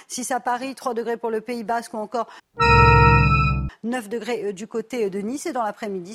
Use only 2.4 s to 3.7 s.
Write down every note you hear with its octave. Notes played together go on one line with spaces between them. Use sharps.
C2 A2 D3 A#4 E6 D#7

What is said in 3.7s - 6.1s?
9 degrés euh, du côté de Nice. Et dans l'après-midi,